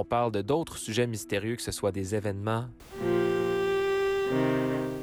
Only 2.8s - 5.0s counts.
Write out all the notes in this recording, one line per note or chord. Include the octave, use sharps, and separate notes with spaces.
A#2 F3 G4
C3 D#3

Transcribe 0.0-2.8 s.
parle de d'autres sujets mystérieux, que ce soit des événements,